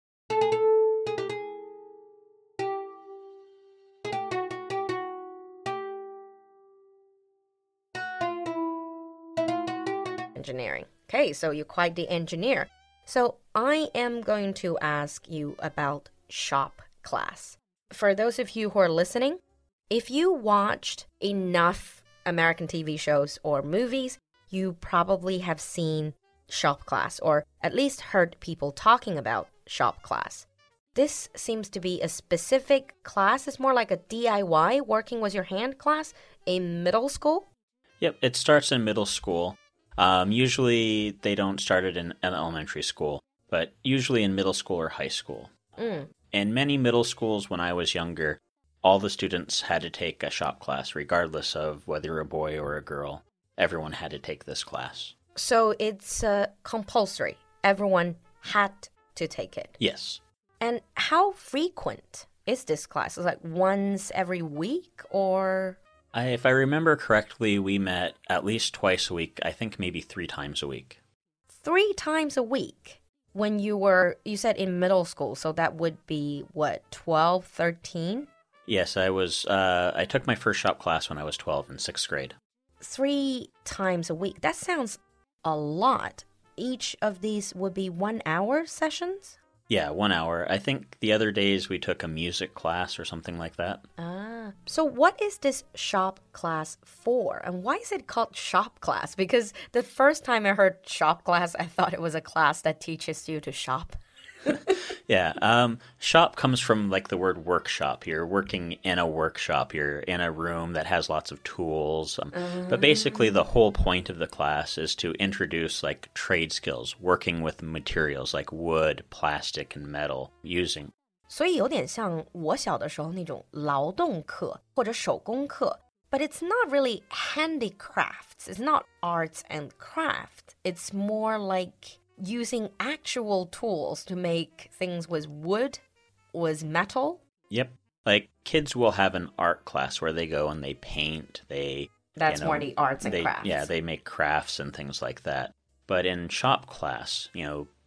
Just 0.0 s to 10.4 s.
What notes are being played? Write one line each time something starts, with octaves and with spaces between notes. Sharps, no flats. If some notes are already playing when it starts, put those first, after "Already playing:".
A4
G#4
A4
G#4
G4
G#4
G4
G#4
G4
F#4
F#4
G4
F#4
G4
F#4
F4
E4
E4
F4
F#4
G4
F#4
F#4